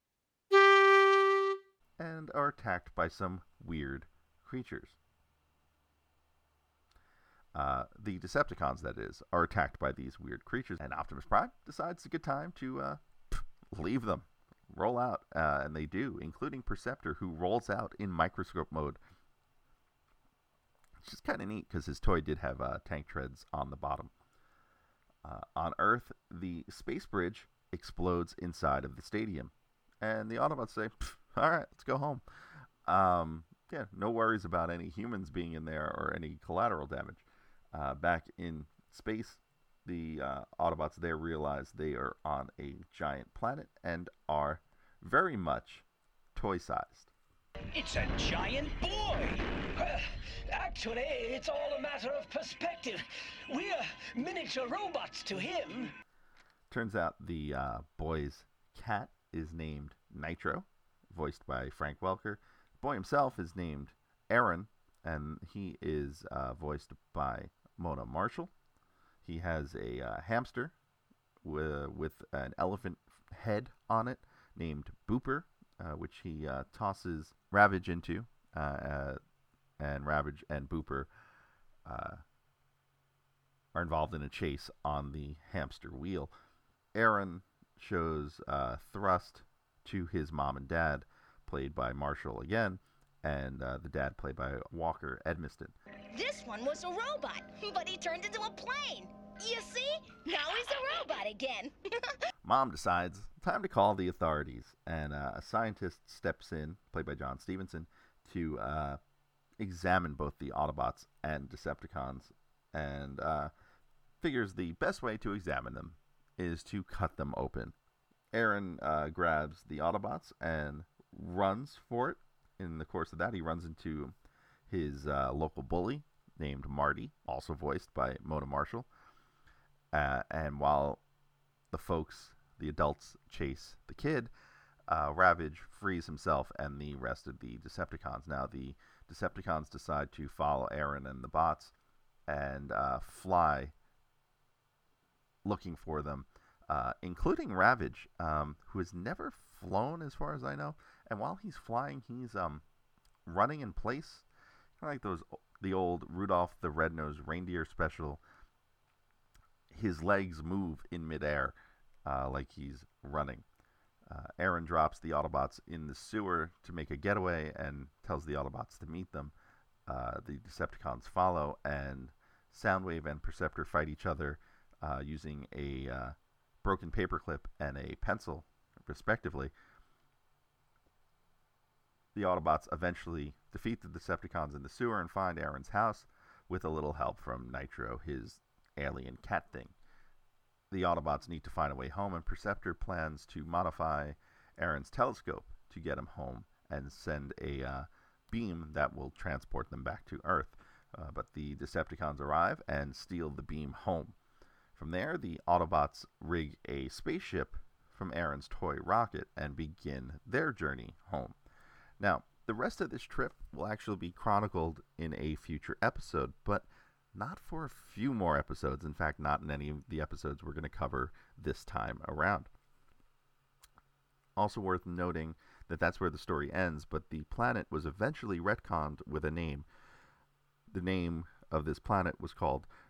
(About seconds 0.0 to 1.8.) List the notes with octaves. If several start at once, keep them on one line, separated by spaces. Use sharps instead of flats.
G4